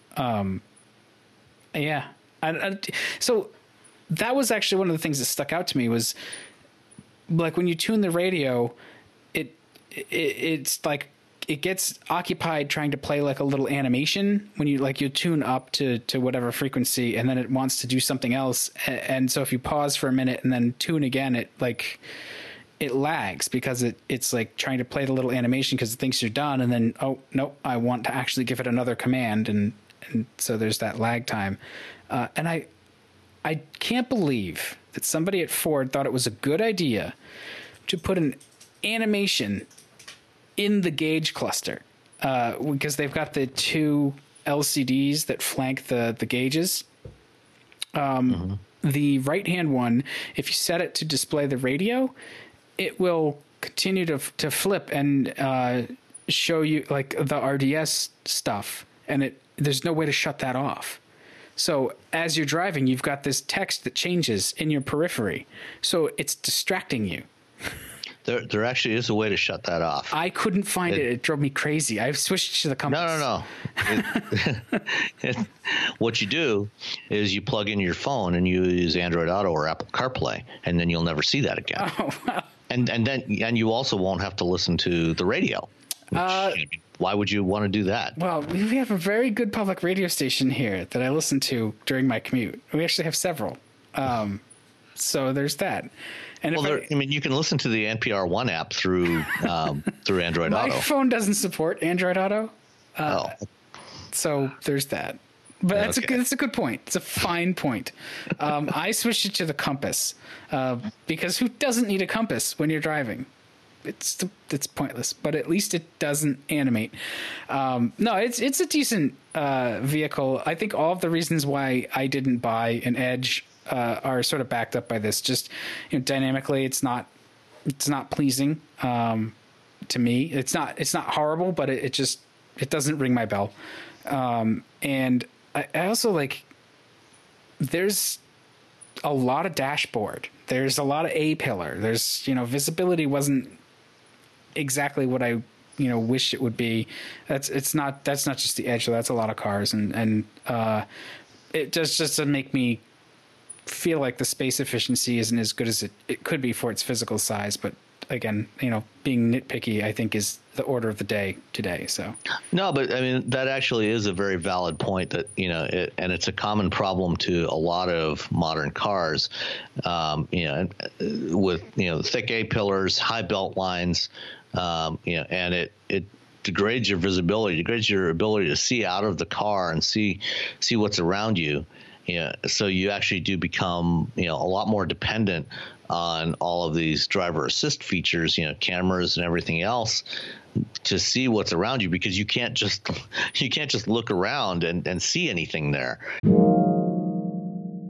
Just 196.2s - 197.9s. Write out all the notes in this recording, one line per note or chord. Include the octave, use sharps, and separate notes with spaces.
D#3 F3 F#3 G#3 A#3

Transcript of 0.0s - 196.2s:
Um, yeah, and, and so that was actually one of the things that stuck out to me was like when you tune the radio, it it, it's like it gets occupied trying to play like a little animation when you like you tune up to to whatever frequency and then it wants to do something else. And so if you pause for a minute and then tune again it like it lags because it it's like trying to play the little animation because it thinks you're done and then oh nope I want to actually give it another command and and so there's that lag time. Uh, and I I can't believe that somebody at Ford thought it was a good idea to put an animation in the gauge cluster uh, because they've got the two LCDs that flank the the gauges. Um, mm-hmm. The right hand one, if you set it to display the radio, it will continue to to flip and uh, show you like the RDS stuff, and it there's no way to shut that off. So as you're driving, you've got this text that changes in your periphery, so it's distracting you. There, there actually is a way to shut that off. I couldn't find it. It, it drove me crazy. I've switched to the compass. No, no, no. it, what you do is you plug in your phone and you use Android Auto or Apple CarPlay, and then you'll never see that again. Oh, wow. And and then and you also won't have to listen to the radio. Which, uh, why would you want to do that? Well, we have a very good public radio station here that I listen to during my commute. We actually have several. Um, so there's that. And well, there, I, I, mean, you can listen to the NPR One app through um, through Android my Auto. My phone doesn't support Android Auto. Uh, oh, so there's that. But that's okay. a good, that's a good point. It's a fine point. Um, I switched it to the compass uh, because who doesn't need a compass when you're driving? It's it's pointless. But at least it doesn't animate. Um, no, it's it's a decent uh, vehicle. I think all of the reasons why I didn't buy an Edge uh, are sort of backed up by this. Just you know, dynamically, it's not it's not pleasing um, to me. It's not it's not horrible, but it, it just it doesn't ring my bell. Um, and I, I also like there's a lot of dashboard. There's a lot of A pillar. There's you know visibility wasn't exactly what I you know wish it would be. That's it's not that's not just the edge. That's a lot of cars and and uh, it just just to make me feel like the space efficiency isn't as good as it, it could be for its physical size, but again, you know, being nitpicky, I think is the order of the day today. So no, but I mean that actually is a very valid point. That you know, it, and it's a common problem to a lot of modern cars. Um, you know, uh, with you know thick A pillars, high belt lines, um, you know, and it it degrades your visibility, degrades your ability to see out of the car and see see what's around you. You know, so you actually do become you know a lot more dependent on all of these driver assist features, you know, cameras and everything else to see what's around you because you can't just you can't just look around and, and see anything there.